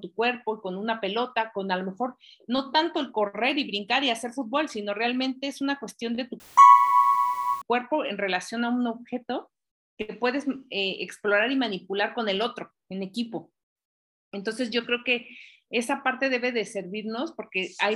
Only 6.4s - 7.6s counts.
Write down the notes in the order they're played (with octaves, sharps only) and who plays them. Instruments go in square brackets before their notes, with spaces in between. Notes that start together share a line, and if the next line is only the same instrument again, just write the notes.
[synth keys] B5 C#6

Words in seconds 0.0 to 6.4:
tu cuerpo, con una pelota, con a lo mejor no tanto el correr y brincar y hacer fútbol, sino realmente es una cuestión de tu